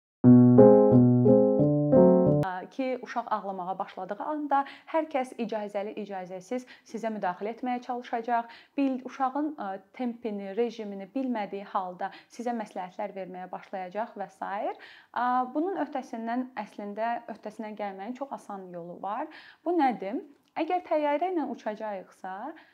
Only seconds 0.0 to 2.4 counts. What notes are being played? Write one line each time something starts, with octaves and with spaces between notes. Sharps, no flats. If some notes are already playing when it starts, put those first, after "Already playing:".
B2
G#3 C4
B2
G#3 C4
D3
F#3 A3 C4
D3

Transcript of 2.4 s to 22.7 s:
ki, uşaq ağlamağa başladığı anda hər kəs icazəli, icazəsiz sizə müdaxilə etməyə çalışacaq. Bil uşağın tempini, rejimini bilmədiyi halda sizə məsləhətlər verməyə başlayacaq və s. Bunun öhdəsindən əslində öhdəsinə gəlməyin çox asan yolu var. Bu nədir? Əgər təyyarə ilə uçacağıqsa,